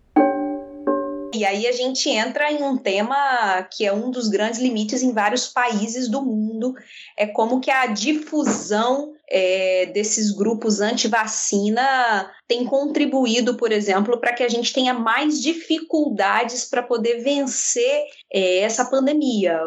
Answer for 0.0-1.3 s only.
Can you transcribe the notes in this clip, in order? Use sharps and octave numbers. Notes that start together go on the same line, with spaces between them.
D4 G4 C#5 G5
D4 G4 C#5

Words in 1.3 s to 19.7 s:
E aí a gente entra em um tema que é um dos grandes limites em vários países do mundo. É como que a difusão é, desses grupos anti-vacina tem contribuído, por exemplo, para que a gente tenha mais dificuldades para poder vencer é, essa pandemia.